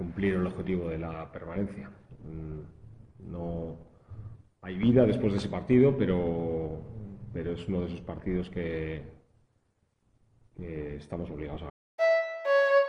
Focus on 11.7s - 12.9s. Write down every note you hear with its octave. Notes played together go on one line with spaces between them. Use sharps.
E5
C#5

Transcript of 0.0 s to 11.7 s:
cumplir el objetivo de la permanencia. Mm, no hay vida después de ese partido, pero, pero es uno de esos partidos que, estamos obligados a